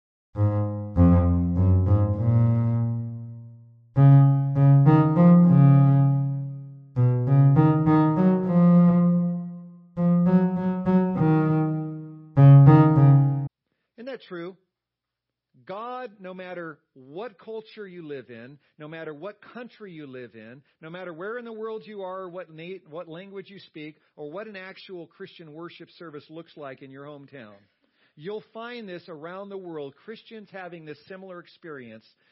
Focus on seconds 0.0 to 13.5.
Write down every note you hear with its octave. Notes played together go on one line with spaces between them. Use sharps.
G#2
F2
F#2
G#2
A#2
C#3
C#3
D#3
F3
C#3
B2
C#3
D#3
D#3
F#3
F3
F3
F#3
F#3
F#3
D#3
C#3
D#3
C#3